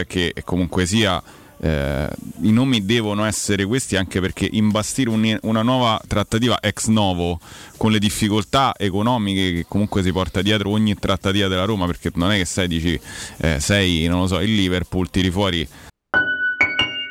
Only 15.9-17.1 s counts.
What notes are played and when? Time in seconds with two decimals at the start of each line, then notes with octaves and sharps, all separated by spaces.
16.14 F#6
16.61 C#7
16.79 F7